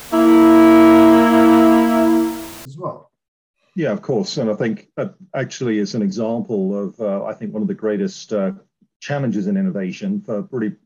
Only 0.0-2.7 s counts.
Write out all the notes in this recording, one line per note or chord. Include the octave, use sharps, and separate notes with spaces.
A#3 E4